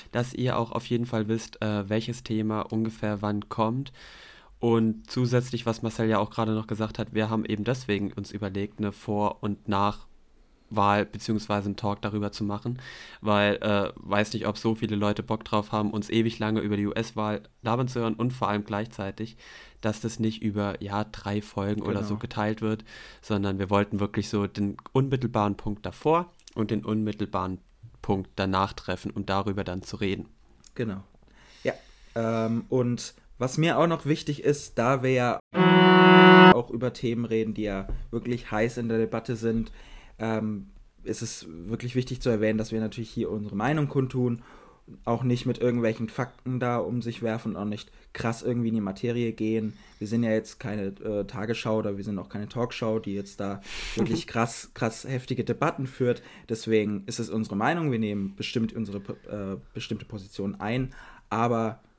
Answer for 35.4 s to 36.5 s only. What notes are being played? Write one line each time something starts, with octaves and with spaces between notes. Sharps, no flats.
E3 F#3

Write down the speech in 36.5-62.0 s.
auch über Themen reden, die ja wirklich heiß in der Debatte sind, ähm, ist es wirklich wichtig zu erwähnen, dass wir natürlich hier unsere Meinung kundtun, auch nicht mit irgendwelchen Fakten da um sich werfen und auch nicht krass irgendwie in die Materie gehen. Wir sind ja jetzt keine äh, Tagesschau oder wir sind auch keine Talkshow, die jetzt da wirklich krass, krass heftige Debatten führt. Deswegen ist es unsere Meinung. Wir nehmen bestimmt unsere äh, bestimmte Position ein, aber